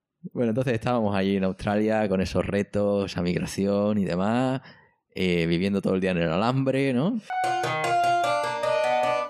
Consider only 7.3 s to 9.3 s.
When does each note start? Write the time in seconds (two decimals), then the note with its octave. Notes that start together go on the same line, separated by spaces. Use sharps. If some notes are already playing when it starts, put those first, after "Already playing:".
Already playing: F#5
7.44 F4
7.63 D#3
7.83 F4 F5
8.04 F4
8.24 D4
8.44 A#3
8.63 D4 D#5
8.84 B3
9.03 D4